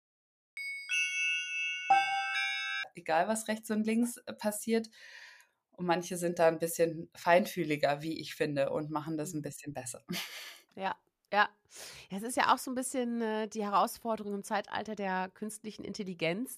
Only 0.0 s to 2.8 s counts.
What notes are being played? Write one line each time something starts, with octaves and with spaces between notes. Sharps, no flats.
C#7
F#6 E7 F7
G5 E6 G6 C#7
G6 G#6 D7